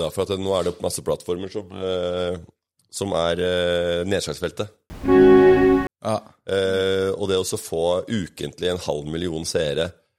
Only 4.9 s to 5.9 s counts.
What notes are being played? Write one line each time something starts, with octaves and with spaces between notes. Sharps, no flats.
G#2 D#3 G#3 C#4 F#4